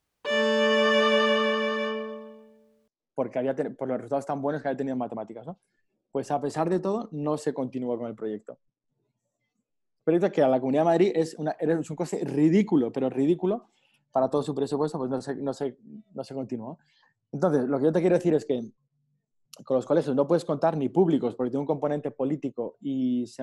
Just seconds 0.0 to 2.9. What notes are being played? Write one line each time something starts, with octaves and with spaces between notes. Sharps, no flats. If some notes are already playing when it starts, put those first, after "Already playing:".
A3 D5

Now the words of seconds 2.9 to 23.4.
porque había por los resultados tan buenos que había tenido en matemáticas. ¿no? Pues a pesar de todo, no se continuó con el proyecto. proyecto que a la Comunidad de Madrid es, una, es un coste ridículo, pero ridículo para todo su presupuesto, pues no se, no se, no se continuó. Entonces, lo que yo te quiero decir es que con los colegios no puedes contar ni públicos porque tiene un componente político y se